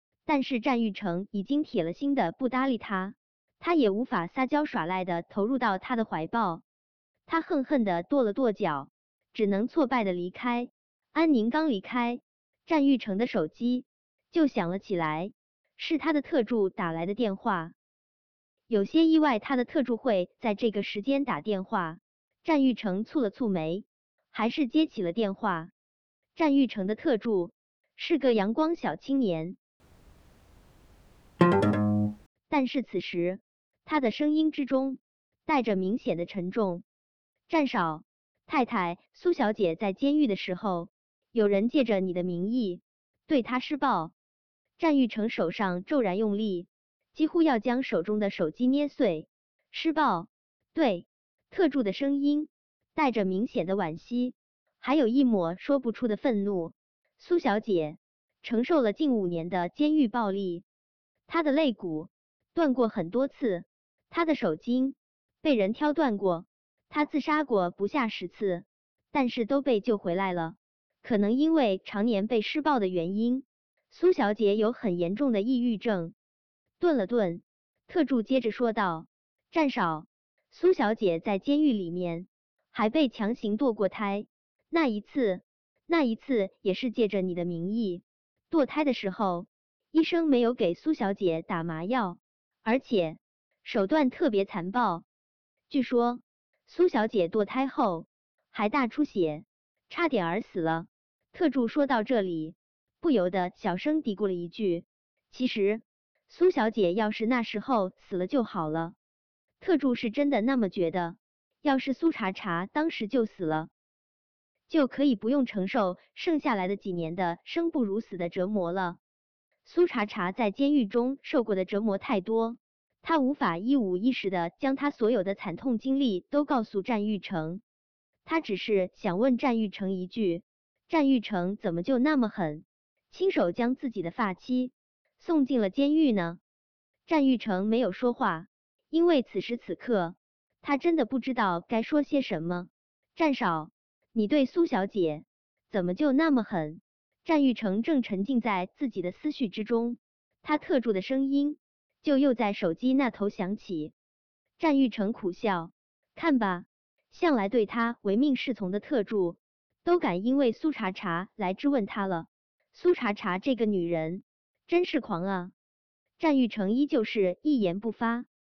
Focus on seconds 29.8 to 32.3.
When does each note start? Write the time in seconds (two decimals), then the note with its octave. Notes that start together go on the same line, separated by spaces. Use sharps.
31.41 F3
31.52 G2
31.62 G#2
31.73 G#2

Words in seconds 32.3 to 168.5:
但是此时他的声音之中。带着明显的沉重。战少太太苏小姐在监狱的时候，有人借着你的名义对她施暴。战玉成手上骤然用力，几乎要将手中的手机捏碎。施暴？对。特助的声音带着明显的惋惜，还有一抹说不出的愤怒。苏小姐承受了近五年的监狱暴力，她的肋骨断过很多次，她的手筋。被人挑断过，他自杀过不下十次，但是都被救回来了。可能因为常年被施暴的原因，苏小姐有很严重的抑郁症。顿了顿，特助接着说道：“战少，苏小姐在监狱里面还被强行堕过胎，那一次，那一次也是借着你的名义堕胎的时候，医生没有给苏小姐打麻药，而且手段特别残暴。”据说苏小姐堕胎后还大出血，差点儿死了。特助说到这里，不由得小声嘀咕了一句：“其实苏小姐要是那时候死了就好了。”特助是真的那么觉得，要是苏茶茶当时就死了，就可以不用承受剩下来的几年的生不如死的折磨了。苏茶茶在监狱中受过的折磨太多。他无法一五一十的将他所有的惨痛经历都告诉战玉成，他只是想问战玉成一句：战玉成怎么就那么狠，亲手将自己的发妻送进了监狱呢？战玉成没有说话，因为此时此刻他真的不知道该说些什么。战少，你对苏小姐怎么就那么狠？战玉成正沉浸在自己的思绪之中，他特助的声音就又在手机那头响起。战玉成苦笑，看吧，向来对他唯命是从的特助。都敢因为苏茶茶来质问他了，苏茶茶这个女人真是狂啊！战玉成依旧是一言不发，